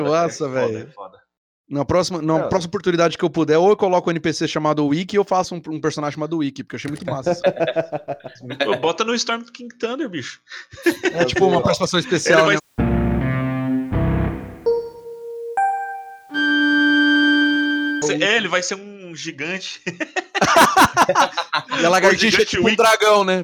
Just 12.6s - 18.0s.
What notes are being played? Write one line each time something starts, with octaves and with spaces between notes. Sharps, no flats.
C2 A#2 F3
C3
G1 C2 C3 E3
A#4
G5
D4 G6